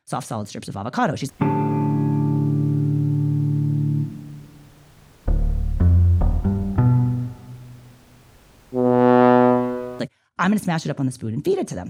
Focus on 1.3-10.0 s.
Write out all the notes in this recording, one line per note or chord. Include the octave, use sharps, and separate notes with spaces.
A2 D3 F3 C#4 G4 A5
D1
F2
D#1
G2
B2
B2